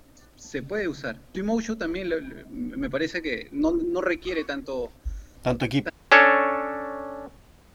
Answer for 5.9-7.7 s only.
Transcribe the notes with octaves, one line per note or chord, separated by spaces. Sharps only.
C#4 D4 A4 C#5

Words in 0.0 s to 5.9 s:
se puede usar. Twinmotion también le- le- me parece que no, no requiere tanto Tanto equipo.